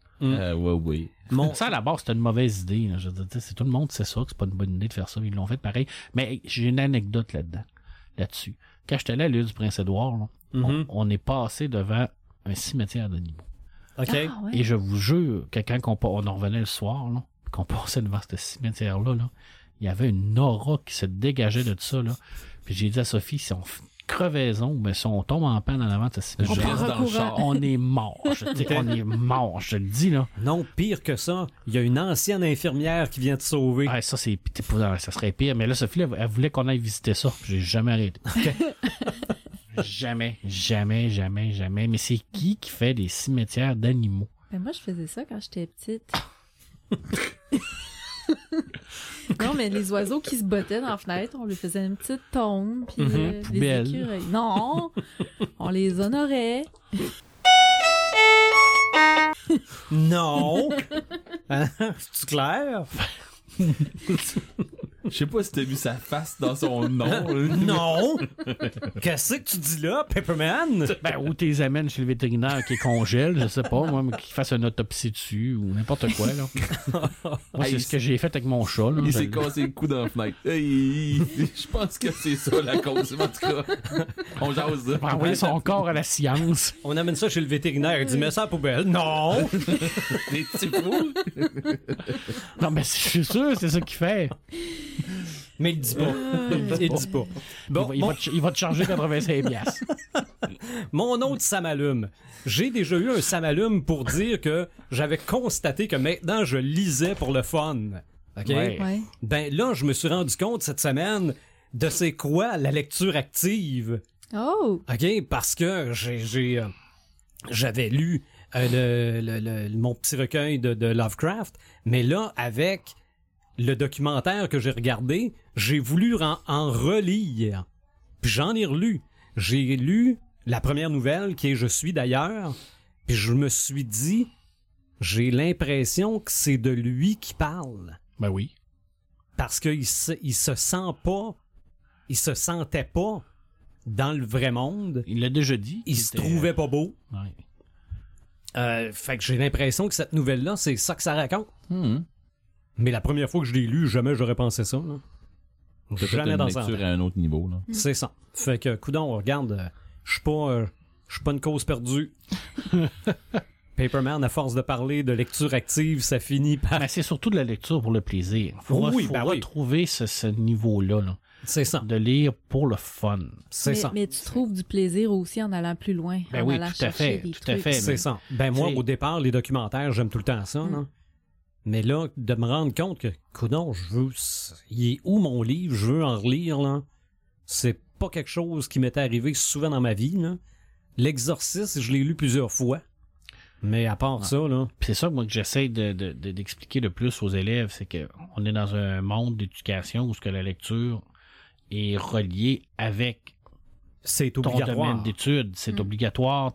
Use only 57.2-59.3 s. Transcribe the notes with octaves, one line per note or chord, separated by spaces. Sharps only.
F#5
E5
A4
C#6
D#4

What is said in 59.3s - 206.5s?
Non! Hein? C'est clair? Je sais pas si t'as vu sa face dans son nom. Non! Qu'est-ce que tu dis là, Pepperman? Ben, ou t'es amènes chez le vétérinaire qui congèle, je sais pas, moi, mais qui fasse une autopsie dessus, ou n'importe quoi, là. Moi, c'est ce que j'ai fait avec mon chat, là. Il s'est cassé le cou dans la fenêtre. Hey, je pense que c'est ça la cause. En tout cas, on jase On va envoyer son corps à la science. On amène ça chez le vétérinaire, il dit, mets ça à la poubelle. Non! Des petits fous. Non, mais je suis sûr, c'est ça qu'il fait. Mais il dit pas. Il dit pas. il, Bon, il mon, va te, il va te charger 85 piastres. mon autre Samalume. J'ai déjà eu un Samalume pour dire que j'avais constaté que maintenant je lisais pour le fun. OK? Ouais. Ouais. Ben là, je me suis rendu compte cette semaine de c'est quoi la lecture active. Oh! OK? Parce que j'ai, j'ai, euh, j'avais lu euh, le, le- le- mon petit recueil de, de Lovecraft, mais là, avec le documentaire que j'ai regardé, j'ai voulu en, en relire. Puis j'en ai relu. J'ai lu la première nouvelle, qui est Je suis d'ailleurs, puis je me suis dit, j'ai l'impression que c'est de lui qui parle Ben oui. parce qu'il se, il se sent pas, il se sentait pas dans le vrai monde. Il l'a déjà dit. Il se était- trouvait pas beau. Ouais. Euh, fait que j'ai l'impression que cette nouvelle-là, c'est ça que ça raconte. Hmm. Mais la première fois que je l'ai lu, jamais j'aurais pensé ça. Là. Jamais une dans un à un autre niveau, là. C'est ça. Fait que, coudon, regarde, euh, je suis pas, euh, je suis pas une cause perdue. Paperman, à force de parler de lecture active, ça finit par... Mais c'est surtout de la lecture pour le plaisir. Faut, Oui, faut ben oui. retrouver ce, ce niveau-là, là, C'est ça. de lire pour le fun. C'est mais, ça. mais tu trouves du plaisir aussi en allant plus loin. Ben en oui, allant tout à fait, tout à fait. C'est mais- ça. Ben moi, au départ, les documentaires, j'aime tout le temps ça. là. Mais là, de me rendre compte que, coudon, je veux... Il est où mon livre? Je veux en relire, là. C'est pas quelque chose qui m'était arrivé souvent dans ma vie, là. L'exorciste, je l'ai lu plusieurs fois. Mais à part ça, là... Puis c'est ça moi que j'essaie de, de- de- d'expliquer le plus aux élèves, c'est que on est dans un monde d'éducation où ce que la lecture est reliée avec C'est ton obligatoire. domaine d'études. C'est obligatoire.